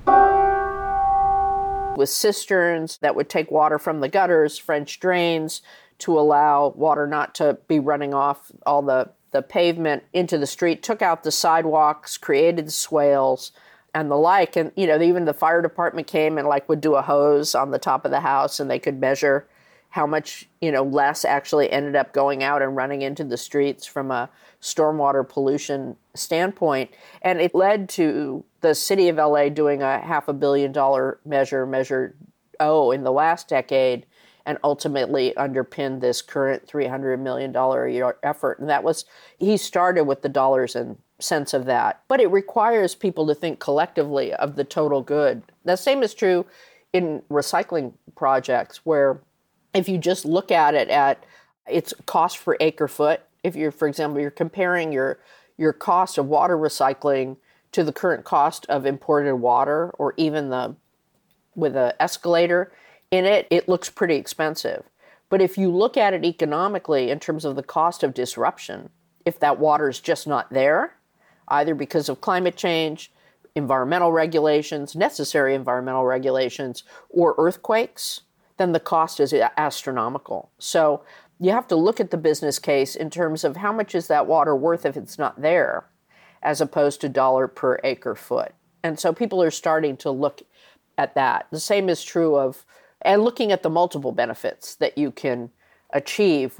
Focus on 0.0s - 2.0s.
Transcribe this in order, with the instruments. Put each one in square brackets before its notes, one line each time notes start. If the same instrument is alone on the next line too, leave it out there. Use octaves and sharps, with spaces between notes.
[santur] F#4 G4 E5 G5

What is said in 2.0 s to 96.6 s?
with cisterns that would take water from the gutters, French drains to allow water not to be running off all the, the pavement into the street, took out the sidewalks, created swales and the like. And, you know, even the fire department came and like would do a hose on the top of the house and they could measure how much, you know, less actually ended up going out and running into the streets from a stormwater pollution standpoint. And it led to the city of LA doing a half a billion dollar measure, measure O in the last decade and ultimately underpinned this current $300 million a year effort. And that was, he started with the dollars and sense of that. But it requires people to think collectively of the total good. The same is true in recycling projects, where if you just look at it at its cost per acre foot, if you're, for example, you're comparing your your cost of water recycling to the current cost of imported water, or even the with an escalator in it, it looks pretty expensive. But if you look at it economically in terms of the cost of disruption, if that water is just not there, either because of climate change, environmental regulations, necessary environmental regulations, or earthquakes, then the cost is astronomical. So you have to look at the business case in terms of how much is that water worth if it's not there, as opposed to dollar per acre foot. And so people are starting to look at that. The same is true of and looking at the multiple benefits that you can achieve,